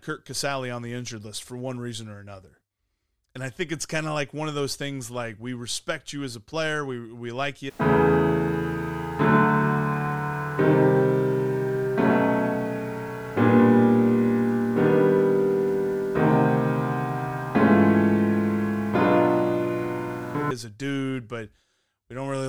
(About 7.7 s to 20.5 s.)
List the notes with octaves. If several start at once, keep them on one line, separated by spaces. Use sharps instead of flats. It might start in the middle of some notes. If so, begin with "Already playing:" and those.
E2 C#3 E3 A3
D2 D3 F#3 A3
C3 D#3 G3
B2 F#3 A3 C#4
A#2 G3 B3 D4
D#3 G3 B3 D4
D2 C3 D#3
G#2 E3 A3 C#4 F4
B2 F#3 B3 D4 F4
D3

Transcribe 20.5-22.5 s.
as a dude, but we don't really